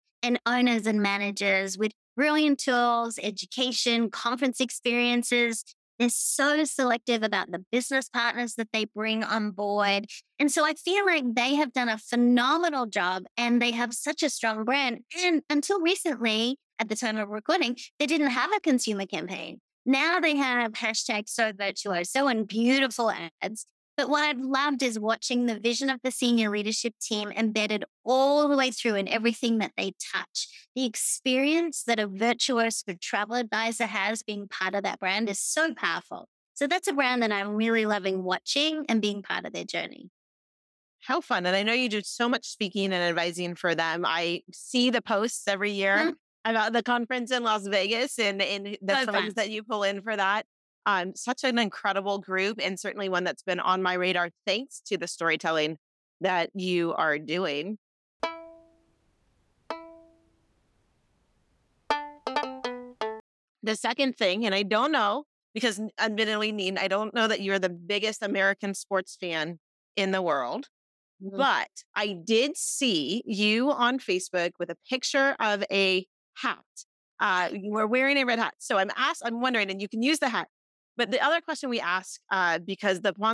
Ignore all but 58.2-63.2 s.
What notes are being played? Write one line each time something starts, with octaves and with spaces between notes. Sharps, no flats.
E4
E4
D4
C4
D4
C4
B3
A3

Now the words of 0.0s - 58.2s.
and owners and managers with brilliant tools, education, conference experiences They're so selective about the business partners that they bring on board. And so I feel like they have done a phenomenal job and they have such a strong brand. And until recently, at the time of recording, they didn't have a consumer campaign. Now they have hashtag so virtuoso and beautiful ads. But what I've loved is watching the vision of the senior leadership team embedded all the way through in everything that they touch. The experience that a virtuoso travel advisor has being part of that brand is so powerful. So that's a brand that I'm really loving watching and being part of their journey. How fun. And I know you do so much speaking and advising for them. I see the posts every year mm-hmm. about the conference in Las Vegas and, and the so funds fun. that you pull in for that. Um, such an incredible group and certainly one that's been on my radar thanks to the storytelling that you are doing.